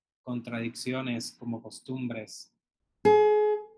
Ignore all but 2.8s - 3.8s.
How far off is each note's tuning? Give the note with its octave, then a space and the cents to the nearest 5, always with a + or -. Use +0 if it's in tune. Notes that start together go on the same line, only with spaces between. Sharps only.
G#4 +30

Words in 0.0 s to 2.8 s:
contradicciones como costumbres.